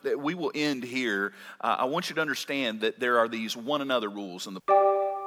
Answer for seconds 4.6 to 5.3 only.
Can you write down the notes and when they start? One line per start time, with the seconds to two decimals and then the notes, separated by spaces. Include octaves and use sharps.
4.68 G4 D5 G5 D6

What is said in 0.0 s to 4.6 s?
we will end here. Uh, I want you to understand that there are these one another rules in the